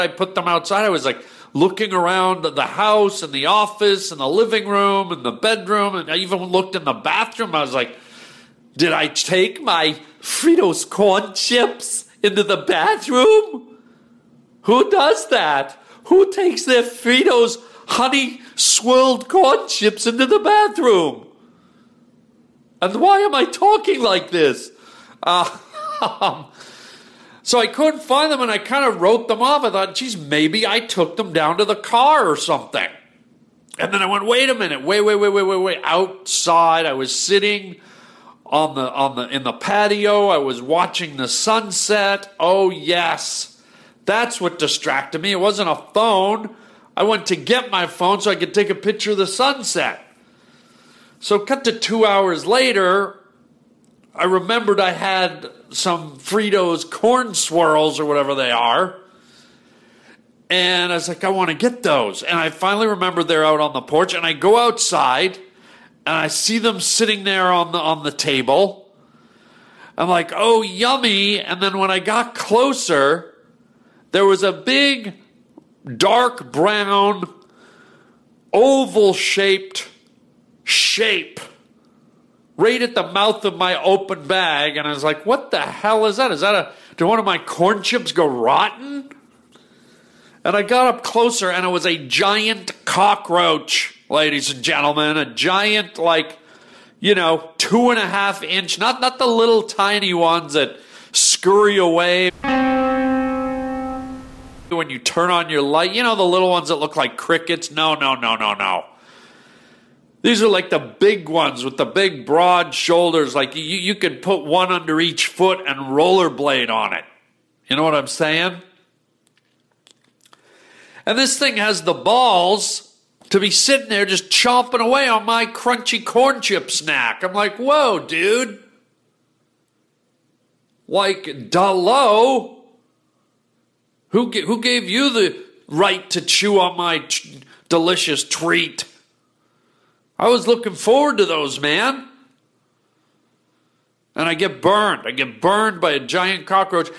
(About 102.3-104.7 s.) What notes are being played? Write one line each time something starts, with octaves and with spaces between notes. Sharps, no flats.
C4 C#4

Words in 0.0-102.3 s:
I put them outside. I was like looking around the house and the office and the living room and the bedroom. And I even looked in the bathroom. I was like, did I take my Fritos corn chips into the bathroom? Who does that? Who takes their Fritos honey swirled corn chips into the bathroom? And why am I talking like this? Uh, so I couldn't find them and I kind of wrote them off. I thought, geez, maybe I took them down to the car or something. And then I went, wait a minute, wait, wait, wait, wait, wait, wait. Outside, I was sitting on the on the in the patio. I was watching the sunset. Oh yes, that's what distracted me. It wasn't a phone. I went to get my phone so I could take a picture of the sunset. So, cut to two hours later, I remembered I had some Fritos corn swirls or whatever they are. And I was like, I want to get those. And I finally remember they're out on the porch. And I go outside and I see them sitting there on the, on the table. I'm like, oh, yummy. And then when I got closer, there was a big, dark brown, oval shaped shape right at the mouth of my open bag, and I was like, "What the hell is that? Is that a? Did one of my corn chips go rotten?" And I got up closer, and it was a giant cockroach, ladies and gentlemen, a giant like, you know, two and a half inch, not not the little tiny ones that scurry away